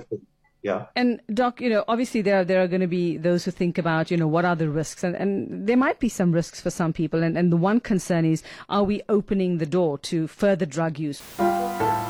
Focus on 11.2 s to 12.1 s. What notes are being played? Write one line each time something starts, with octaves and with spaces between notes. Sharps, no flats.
G3 F4
B3
A2 A4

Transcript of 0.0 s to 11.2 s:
yeah. And Doc, you know, obviously there there are going to be those who think about, you know, what are the risks, and, and there might be some risks for some people. And, and the one concern is, are we opening the door to further drug use